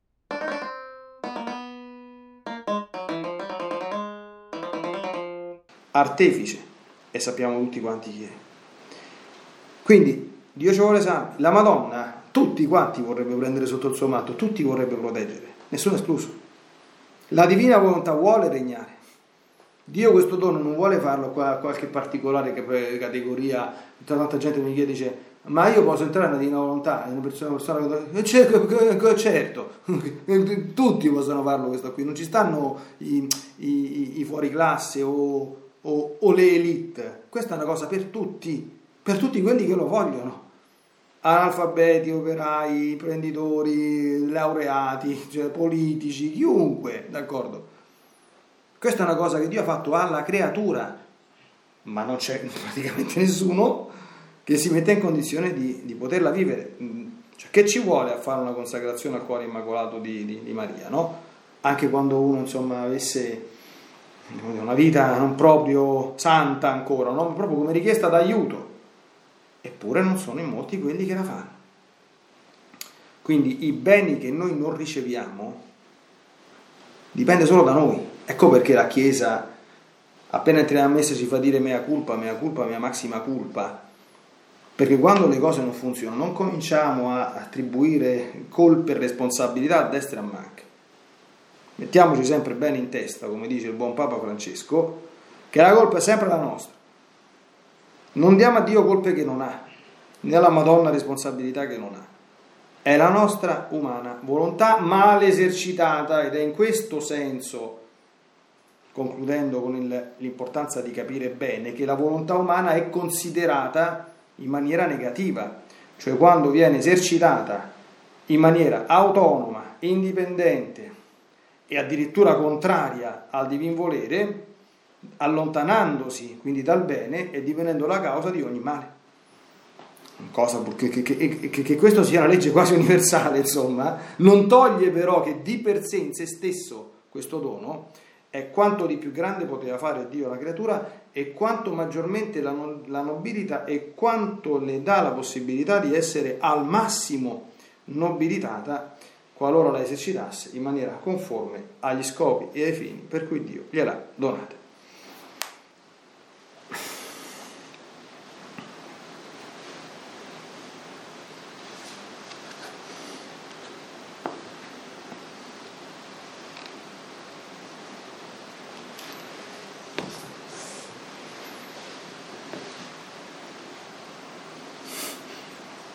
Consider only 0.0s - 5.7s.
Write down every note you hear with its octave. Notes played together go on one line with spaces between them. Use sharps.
D4
D#4
C#4
D4
C4
B3
A#3
B3
A#3
G#3
F#3
E3
F3
G3
F#3
F3
F3
F#3
G#3
E3
F3
E3
F3
G3
F#3
F3